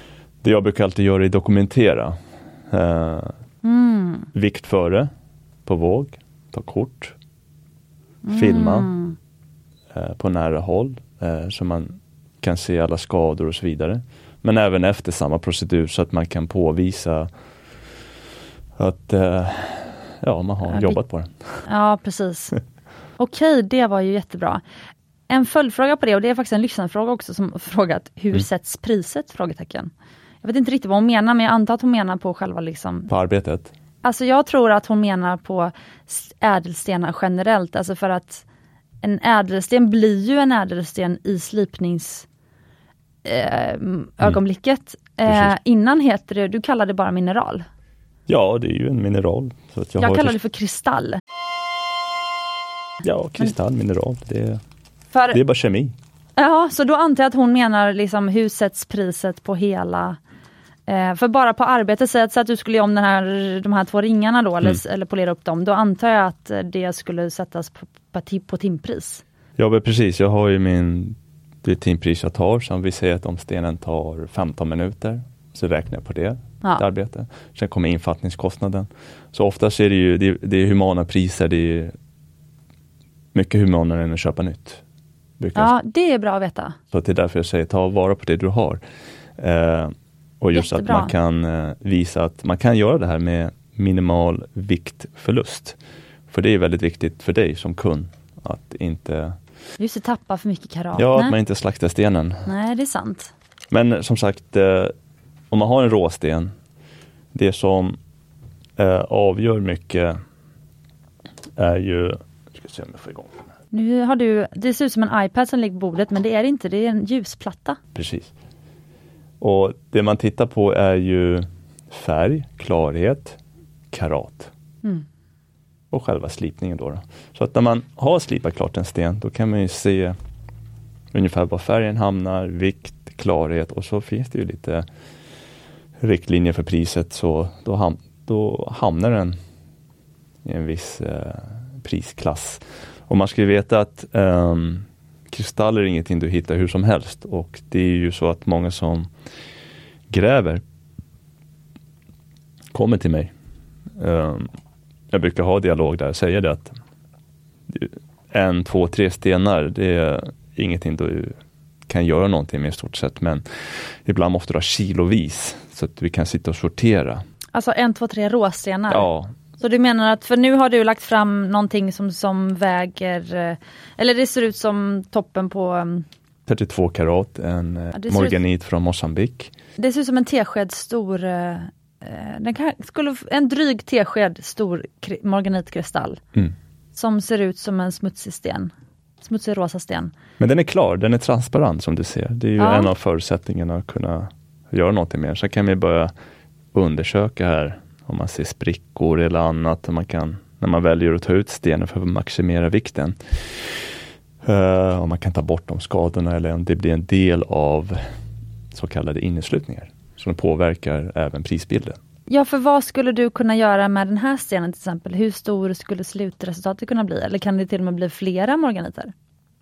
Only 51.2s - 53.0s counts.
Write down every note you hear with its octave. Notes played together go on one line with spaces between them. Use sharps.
F5 C6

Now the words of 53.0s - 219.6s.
Ja, kristall, mineral. Det är, För, det är bara kemi. ja, så då antar jag att hon menar liksom hur sätts priset på hela eh, för bara på arbetet, säg att, att du skulle göra om den här, de här två ringarna då, eller, Mm. eller polera upp dem, då antar jag att eh, det skulle sättas på, på, på timpris. Ja, precis. Jag har ju min det timpris jag tar. Så om vi säger att om stenen tar 15 minuter så räknar jag på det. Ja. ett arbete. Sen kommer infattningskostnaden. Så oftast är det ju det, det är humana priser. Det är mycket humanare än att köpa nytt. Brukar Ja, det är bra att veta. Så det är därför jag säger ta vara på det du har. Eh, och just Jättebra. att man kan eh, visa att man kan göra det här med minimal viktförlust. För det är väldigt viktigt för dig som kund att inte, Just det, tappa för mycket karat. ja, att man inte slaktar stenen. Nej, det är sant. Men som sagt, eh, om man har en råsten, det som eh, avgör mycket är ju, ska se om jag får igång. Nu har du, det ser ut som en iPad som ligger på bordet, men det är det inte. Det är en ljusplatta. Precis. Och det man tittar på är ju färg, klarhet, karat. Mm. Och själva slipningen då, då. Så att när man har slipat klart en sten, då kan man ju se ungefär var färgen hamnar, vikt, klarhet och så finns det ju lite riktlinjer för priset. Så då, ham då hamnar den i en viss eh, prisklass. Och man ska ju veta att eh, kristaller är ingenting du hittar hur som helst och det är ju så att många som gräver kommer till mig. Eh, jag brukar ha dialog där och säga det att en, två, tre stenar, det är ingenting du kan göra någonting med i stort sett, men ibland måste du ha kilovis så att vi kan sitta och sortera. Alltså en, två, tre råstenar. Ja, Så du menar att, för nu har du lagt fram någonting som, som väger, eh, eller det ser ut som toppen på, mm, 32 karat, en eh, Ja, morganit från Mosambik. Det ser ut som en tesked stor, eh, eh, den kan, skulle, en dryg tesked stor kri- morganitkristall. Mm. Som ser ut som en smutsig sten. Smutsig rosa sten. Men den är klar, den är transparent som du ser. Det är ju Ja. en av förutsättningarna att kunna göra någonting mer. Så kan vi börja undersöka här om man ser sprickor eller annat. Man kan, när man väljer att ta ut stenen för att maximera vikten. Uh, om man kan ta bort de skadorna eller om det blir en del av så kallade inneslutningar. Som påverkar även prisbilden. Ja, för vad skulle du kunna göra med den här stenen till exempel? Hur stor skulle slutresultatet kunna bli? Eller kan det till och med bli flera morganiter?